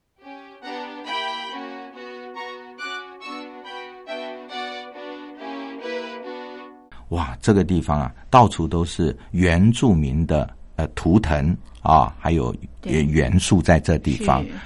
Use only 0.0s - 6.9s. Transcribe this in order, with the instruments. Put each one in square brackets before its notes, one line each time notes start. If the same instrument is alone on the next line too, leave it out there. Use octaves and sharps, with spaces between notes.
[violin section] C#4 G4
B3 D4 G4 F#5 A#5
A#3 E4 G4 G5 B5
A#3 C#4 F#4
B3 F#4
B3 F#4 A#5 C#6
C#4 F#4 D6 F#6
B3 D4 F#4 C#6 E6
B3 F#4 G5 B5
B3 D4 F#4 E5 G5
B3 F#4 D5 F#5
B3 D4 F#4
A#3 C#4 E4 G4
A#3 E4 G4 B4
B3 D4 F#4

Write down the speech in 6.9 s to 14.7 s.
哇，这个地方啊，到处都是原住民的呃图腾。啊，还有元素在这地方，